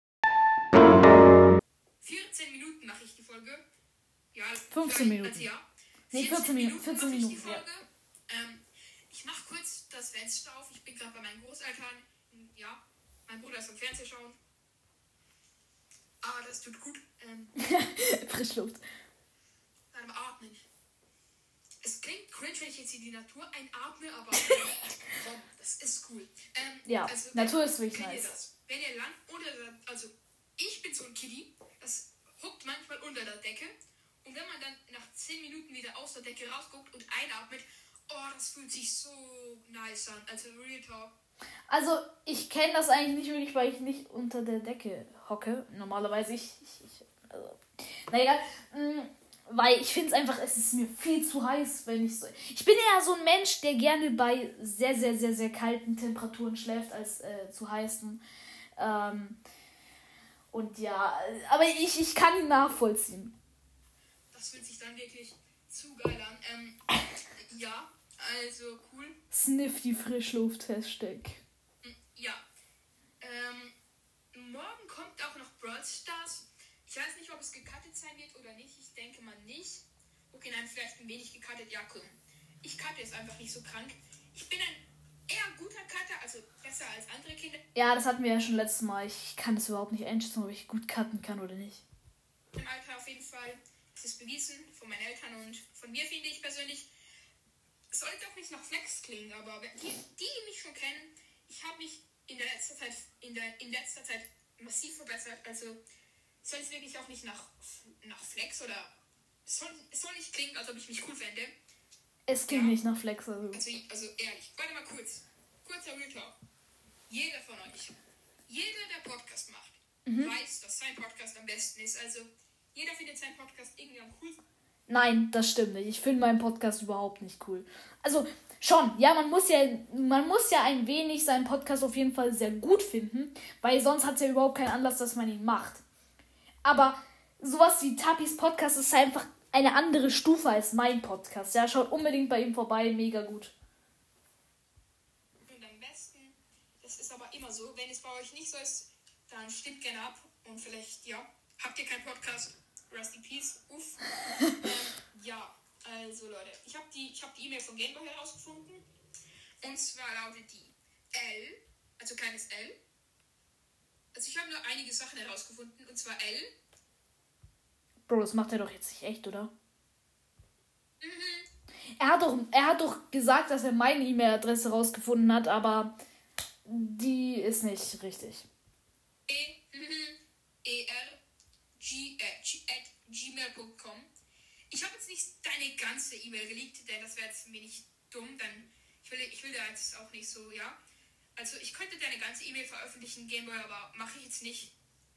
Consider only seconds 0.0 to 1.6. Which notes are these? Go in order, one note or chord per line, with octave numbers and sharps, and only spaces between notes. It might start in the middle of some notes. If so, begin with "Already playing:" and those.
A5
F#2 A2 F#3 A#3 E4 F4
F#2 G#3 D5 A#5